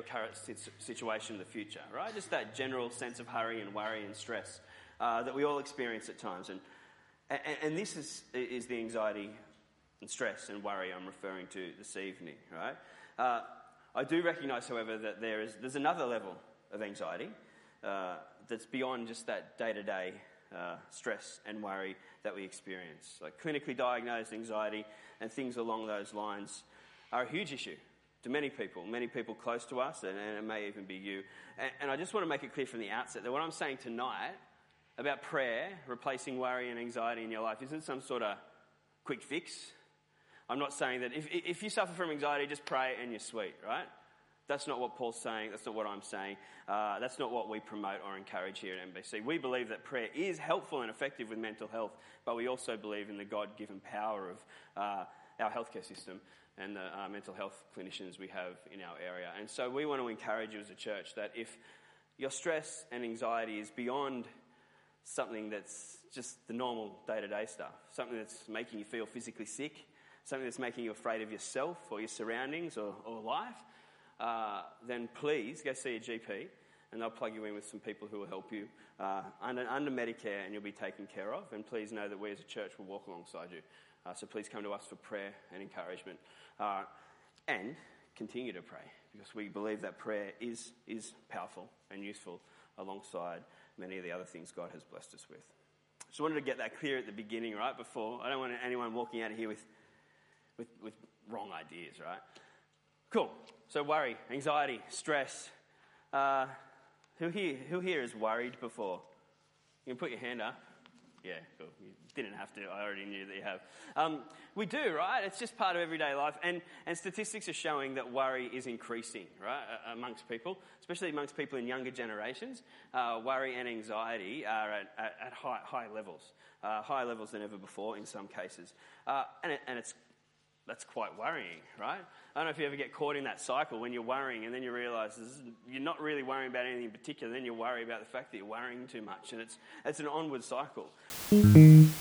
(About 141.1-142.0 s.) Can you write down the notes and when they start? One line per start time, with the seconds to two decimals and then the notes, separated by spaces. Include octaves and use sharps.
141.32 G#3
141.44 G#2
141.55 D#3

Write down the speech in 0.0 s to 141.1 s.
current situation in the future, right? Just that general sense of hurry and worry and stress uh, that we all experience at times. And, and, and, this is, is the anxiety and stress and worry I'm referring to this evening, right? Uh, I do recognise, however, that there is, there's another level of anxiety uh, that's beyond just that day to day Uh, stress and worry that we experience. Like clinically diagnosed anxiety and things along those lines are a huge issue to many people, many people close to us, and, and it may even be you. And, and I just want to make it clear from the outset that what I'm saying tonight about prayer replacing worry and anxiety in your life isn't some sort of quick fix. I'm not saying that if, if you suffer from anxiety, just pray and you're sweet, right? That's not what Paul's saying. That's not what I'm saying. Uh, that's not what we promote or encourage here at NBC. We believe that prayer is helpful and effective with mental health, but we also believe in the God given power of uh, our healthcare system and the uh, mental health clinicians we have in our area. And so we want to encourage you as a church that if your stress and anxiety is beyond something that's just the normal day to day stuff, something that's making you feel physically sick, something that's making you afraid of yourself or your surroundings or, or life, uh, then please go see a GP and they'll plug you in with some people who will help you uh, under, under, Medicare and you'll be taken care of. And please know that we as a church will walk alongside you. Uh, so please come to us for prayer and encouragement. Uh, and continue to pray because we believe that prayer is, is powerful and useful alongside many of the other things God has blessed us with. Just wanted to get that clear at the beginning, right? Before I don't want anyone walking out of here with, with, with wrong ideas, right? Cool. So worry, anxiety, stress. Uh, who here, who here is worried before? You can put your hand up. Yeah, cool. You didn't have to. I already knew that you have. Um, we do, right? It's just part of everyday life. And, and statistics are showing that worry is increasing, right, amongst people, especially amongst people in younger generations. Uh, worry and anxiety are at, at, at high, high levels, uh, higher levels than ever before in some cases. Uh, and, it, and it's that's quite worrying, right? I don't know if you ever get caught in that cycle when you're worrying and then you realise you're not really worrying about anything in particular, then you worry about the fact that you're worrying too much, and it's, it's an onward cycle.